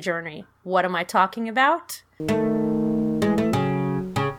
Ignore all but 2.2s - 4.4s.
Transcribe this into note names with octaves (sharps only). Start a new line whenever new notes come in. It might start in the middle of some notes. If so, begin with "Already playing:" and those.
Already playing: D#3
A3
E3 G#3
A3
C#3 F#3
C#3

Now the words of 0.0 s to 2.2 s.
journey. What am I talking about?